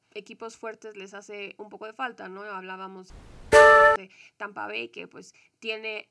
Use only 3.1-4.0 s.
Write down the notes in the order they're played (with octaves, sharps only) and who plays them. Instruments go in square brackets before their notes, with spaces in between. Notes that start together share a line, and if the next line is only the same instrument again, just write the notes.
[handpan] A4 [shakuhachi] D5